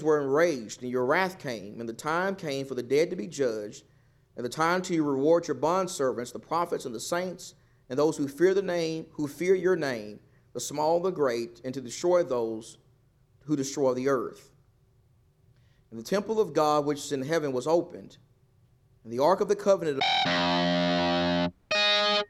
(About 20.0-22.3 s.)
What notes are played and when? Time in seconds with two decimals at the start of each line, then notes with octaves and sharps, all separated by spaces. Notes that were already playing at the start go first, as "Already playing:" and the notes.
20.01 F#5 G5
20.26 F2
21.72 G#4 D#5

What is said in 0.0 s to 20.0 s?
were enraged, and your wrath came, and the time came for the dead to be judged, and the time to reward your bondservants, the prophets and the saints, and those who fear the name, who fear your name, the small and the great, and to destroy those who destroy the earth. And the temple of God which is in heaven was opened. And the ark of the covenant